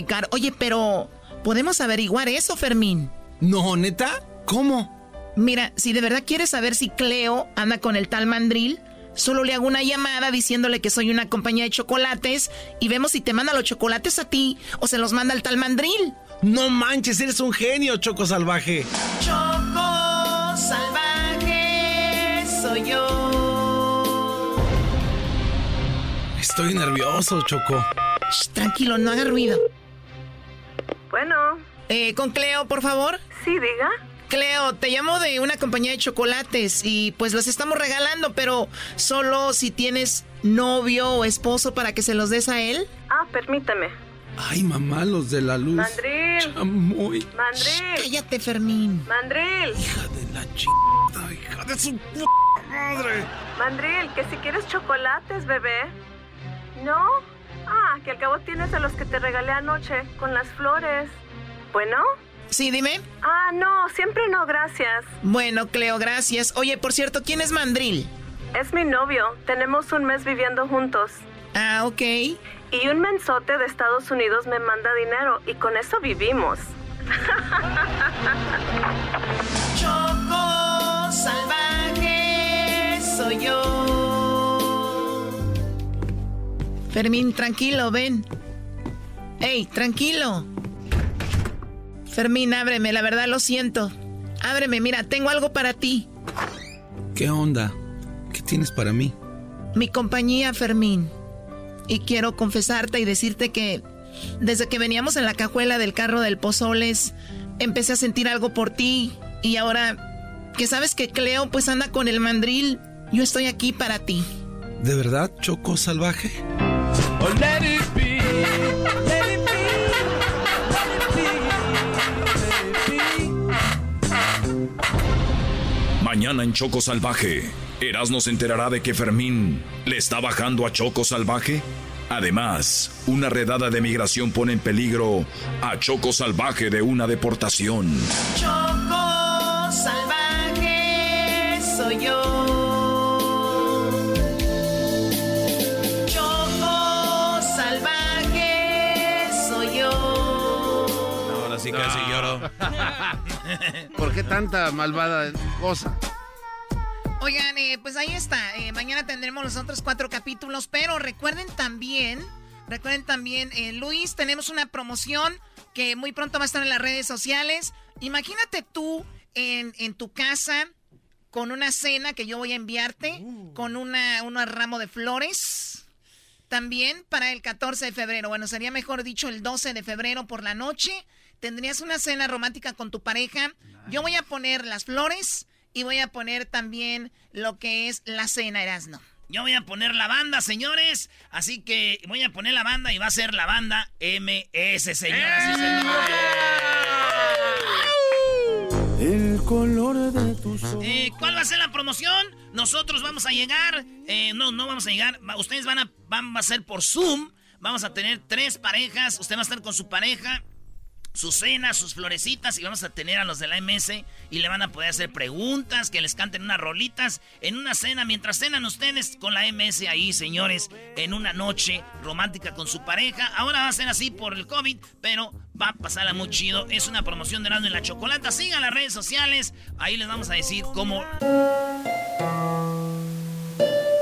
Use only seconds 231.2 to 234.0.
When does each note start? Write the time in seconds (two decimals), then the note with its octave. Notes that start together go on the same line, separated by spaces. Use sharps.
231.21 C#4
231.85 F5
232.19 E3
233.60 D5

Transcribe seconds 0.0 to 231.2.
God. Oye, pero podemos averiguar eso, Fermín. No, neta, ¿cómo? Mira, si de verdad quieres saber si Cleo anda con el tal mandril, solo le hago una llamada diciéndole que soy una compañía de chocolates y vemos si te manda los chocolates a ti o se los manda el tal mandril. No manches, eres un genio, Choco Salvaje. Choco Estoy nervioso, Choco. Shh, tranquilo, no haga ruido. Bueno. Eh, con Cleo, por favor. Sí, diga. Cleo, te llamo de una compañía de chocolates y pues los estamos regalando, pero solo si tienes novio o esposo para que se los des a él. Ah, permítame. Ay, mamá, los de la luz. Mandril. Chamoy. Mandril. Cállate, Fermín. Mandril. Hija de la chingada, hija de su madre! Mandril, que si quieres chocolates, bebé. ¿No? Ah, que al cabo tienes de los que te regalé anoche, con las flores. Bueno. Sí, dime. Ah, no, siempre no, gracias. Bueno, Cleo, gracias. Oye, por cierto, ¿quién es Mandril? Es mi novio. Tenemos un mes viviendo juntos. Ah, ok. Y un mensote de Estados Unidos me manda dinero y con eso vivimos. Choco salvaje soy yo. Fermín, tranquilo, ven. Ey, tranquilo. Fermín, ábreme, la verdad lo siento. Ábreme, mira, tengo algo para ti. ¿Qué onda? ¿Qué tienes para mí? Mi compañía, Fermín. Y quiero confesarte y decirte que desde que veníamos en la cajuela del carro del Pozoles, empecé a sentir algo por ti. Y ahora que sabes que Cleo pues anda con el mandril, yo estoy aquí para ti. ¿De verdad, Choco Salvaje? Mañana en Choco Salvaje, Erasmo se enterará de que Fermín le está bajando a Choco Salvaje. Además, una redada de migración pone en peligro a Choco Salvaje de una deportación. Choco salvaje soy yo. Casi lloro. ¿Por qué tanta malvada cosa? Oigan, eh, pues ahí está. Eh, mañana tendremos los otros cuatro capítulos, pero recuerden también, recuerden también, eh, Luis, tenemos una promoción que muy pronto va a estar en las redes sociales. Imagínate tú en, en tu casa con una cena que yo voy a enviarte, con una, una ramo de flores. También para el 14 de febrero, bueno, sería mejor dicho el 12 de febrero por la noche, tendrías una cena romántica con tu pareja. Yo voy a poner las flores y voy a poner también lo que es la cena, Erasno. Yo voy a poner la banda, señores. Así que voy a poner la banda y va a ser la banda MS, señoras y señores. El color de Eh, ¿Cuál va a ser la promoción? Nosotros vamos a llegar. eh, no, no vamos a llegar. Ustedes van a, van a ser por Zoom. Vamos a tener tres parejas. Usted va a estar con su pareja. Su cena, sus florecitas y vamos a tener a los de la MS y le van a poder hacer preguntas, que les canten unas rolitas en una cena, mientras cenan ustedes con la MS ahí, señores, en una noche romántica con su pareja. Ahora va a ser así por el COVID, pero va a pasarla muy chido. Es una promoción de Nando en la Chocolata. Sigan las redes sociales, ahí les vamos a decir cómo,